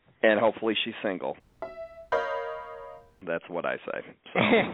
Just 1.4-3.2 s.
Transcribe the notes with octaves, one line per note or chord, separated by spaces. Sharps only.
E5
A#4 C#5 D#5 F5 B5 G6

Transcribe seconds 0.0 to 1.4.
And hopefully she's single.